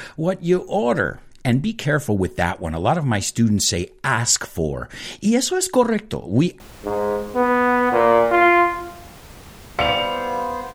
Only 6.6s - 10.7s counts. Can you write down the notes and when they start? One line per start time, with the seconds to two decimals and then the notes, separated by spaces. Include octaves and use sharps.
6.84 G#2
7.35 B3
7.92 A#2
8.31 F4
9.79 E3 G3 B3 C5 F5 C#7 F7